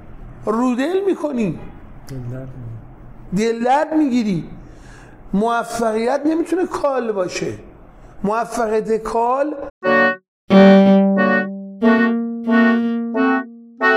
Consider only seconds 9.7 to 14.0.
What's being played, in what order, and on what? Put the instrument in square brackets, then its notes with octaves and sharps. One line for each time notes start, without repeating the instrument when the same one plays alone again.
[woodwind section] D3 F#3 A#3 F#4
[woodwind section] D3 F#3 A#3 F#4 [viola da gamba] G3
[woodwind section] D3 F#3 A#3 F#4
[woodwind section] A3 C4 F#4 [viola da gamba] A#3
[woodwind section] A3 C4 F#4 [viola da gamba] A#3
[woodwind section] A3 C4 F#4
A3 C4 F#4